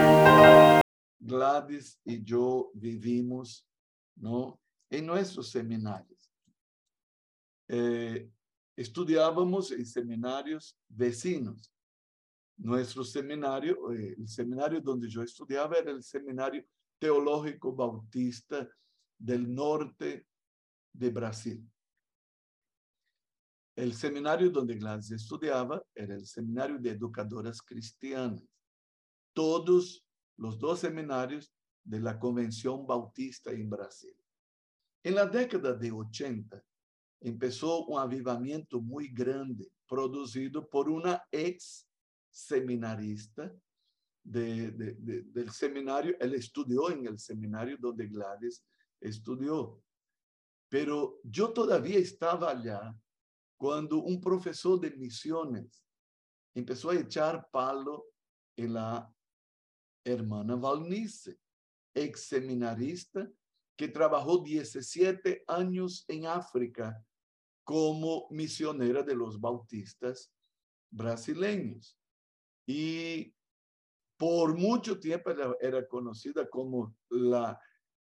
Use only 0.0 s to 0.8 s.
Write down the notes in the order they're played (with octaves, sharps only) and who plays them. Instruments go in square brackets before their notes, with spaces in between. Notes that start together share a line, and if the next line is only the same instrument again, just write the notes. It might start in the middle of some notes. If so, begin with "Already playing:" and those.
Already playing: [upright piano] D#3 A#3 D#4 G4
G4 C5
D#5
C5 F5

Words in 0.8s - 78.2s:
Gladys y yo vivimos, ¿no? En nuestros seminarios. Eh, estudiábamos en seminarios vecinos. Nuestro seminario, eh, el seminario donde yo estudiaba era el Seminario Teológico Bautista del Norte de Brasil. El seminario donde Gladys estudiaba era el Seminario de Educadoras Cristianas. Todos los dos seminarios de la Convención Bautista en Brasil. En la década de 80 empezó un avivamiento muy grande producido por una ex seminarista del seminario. Él estudió en el seminario donde Gladys estudió. Pero yo todavía estaba allá cuando un profesor de misiones empezó a echar palo en la hermana Valnice, ex seminarista que trabajó 17 años en África como misionera de los bautistas brasileños. Y por mucho tiempo era conocida como la,